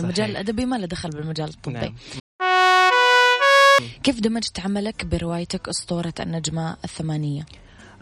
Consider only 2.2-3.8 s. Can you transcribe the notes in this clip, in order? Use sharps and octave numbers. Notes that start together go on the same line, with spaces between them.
F#4
B4
C#5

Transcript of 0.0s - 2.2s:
المجال الأدبي ما له دخل بالمجال الطبي نعم.